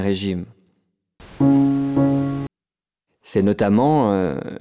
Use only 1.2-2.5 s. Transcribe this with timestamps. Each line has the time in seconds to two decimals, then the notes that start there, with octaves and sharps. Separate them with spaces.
1.40 C#3 C#4
1.96 C#3 C#4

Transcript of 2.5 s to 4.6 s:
C'est notamment euh,